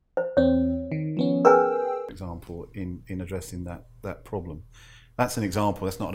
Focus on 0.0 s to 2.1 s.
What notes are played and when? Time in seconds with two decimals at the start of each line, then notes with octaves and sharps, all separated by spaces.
0.17 C5
0.37 E2 C4 C#5
0.92 D#3
1.17 F3 B3 C#4
1.45 G#4 A#4 B4 G5 G#5 E6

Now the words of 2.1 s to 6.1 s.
example, in, in addressing that, that problem. That's an example. That's not